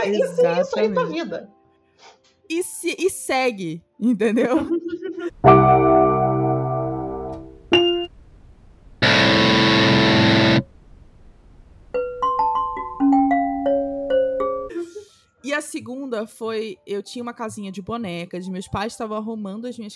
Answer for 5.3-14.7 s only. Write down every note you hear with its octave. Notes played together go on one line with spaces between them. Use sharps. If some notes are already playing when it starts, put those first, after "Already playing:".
C2 G4 E5 F#5 D6
F4 F7
C2 A2
B4
C6
A5
C6
F#4
C#4
G5
F5
C#5
C5
G#4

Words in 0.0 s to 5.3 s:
ser isso aí tua exatamente. vida. E, se- e segue, entendeu?